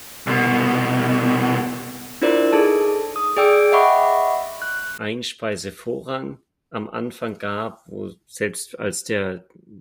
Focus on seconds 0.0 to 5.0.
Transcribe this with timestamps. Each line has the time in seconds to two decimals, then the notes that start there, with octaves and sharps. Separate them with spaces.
0.27 C2 B2
2.22 D4 E4 F4 A#4 C5 D5
2.52 D#4 G#4 A4 A5
3.16 D#6
3.37 G#4 D5 G5 E6 D7
3.72 D#5 E5 F#5 B5 C#6 D6
4.62 F#6